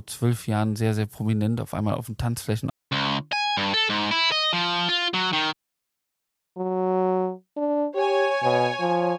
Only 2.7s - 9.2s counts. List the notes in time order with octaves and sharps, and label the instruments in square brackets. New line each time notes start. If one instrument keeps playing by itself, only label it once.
[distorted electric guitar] C#2
G#5
G2
A4
G#2
E4
D#5
F3
F4
F#3
D#3
[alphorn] F#3
D4
[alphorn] G4 [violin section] C#5 G#5
[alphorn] B2
F3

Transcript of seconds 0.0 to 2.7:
zwölf Jahren sehr, sehr prominent auf einmal auf den Tanzflächen